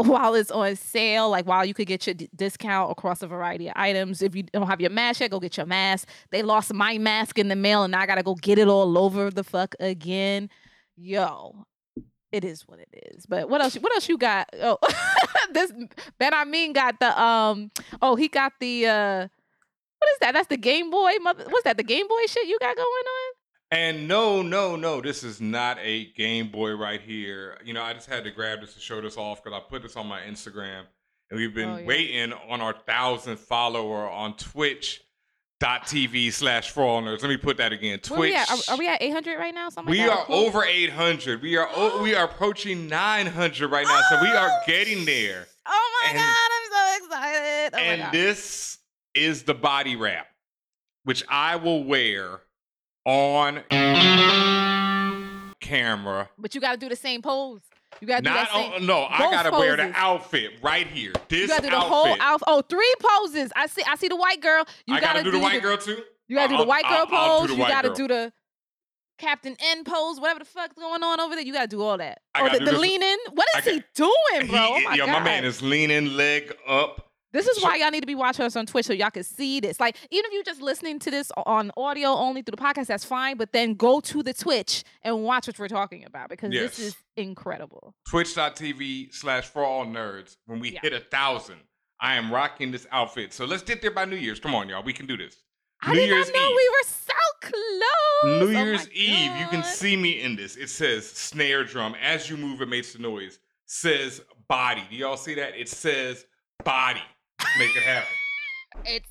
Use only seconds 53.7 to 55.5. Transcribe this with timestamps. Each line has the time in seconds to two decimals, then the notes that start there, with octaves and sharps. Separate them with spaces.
53.72 C#3
53.95 F3
54.00 F#3
54.18 F#3
54.29 G3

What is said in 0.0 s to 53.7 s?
while it's on sale. Like while you could get your d- discount across a variety of items. If you don't have your mask yet, go get your mask. They lost my mask in the mail, and now I gotta go get it all over the fuck again. Yo, it is what it is. But what else? What else you got? Oh, this Benhameen got the um. Oh, he got the uh. What is that? That's the Game Boy. Mother, what's that? The Game Boy shit you got going on? And no, no, no, this is not a Game Boy right here. You know, I just had to grab this to show this off because I put this on my Instagram. And we've been Oh, yeah. waiting on our thousand follower on twitch.tv slash for all nerds. Let me put that again. Twitch. Where we at? Are, are we at eight hundred right now? Something We like are Close? over 800. We are we are approaching 900 right now. So we are oh, getting there. Oh my And- god, I'm so excited! Oh and this is the body wrap, which I will wear on